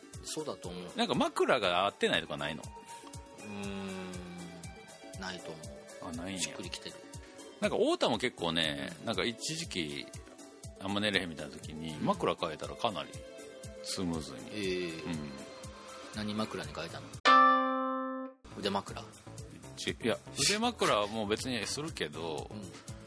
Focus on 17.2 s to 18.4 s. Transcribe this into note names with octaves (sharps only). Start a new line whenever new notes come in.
C4 D5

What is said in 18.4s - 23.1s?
腕枕？ちいや腕枕はもう別にするけど、